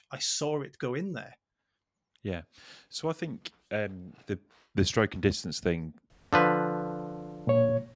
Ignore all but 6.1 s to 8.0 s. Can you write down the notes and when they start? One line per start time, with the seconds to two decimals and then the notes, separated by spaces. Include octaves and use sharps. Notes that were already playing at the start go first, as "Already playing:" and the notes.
6.33 D3 F3 B4
7.47 A#2 C#5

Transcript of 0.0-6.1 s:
I saw it go in there. Yeah. So I think um, the the stroke and distance thing.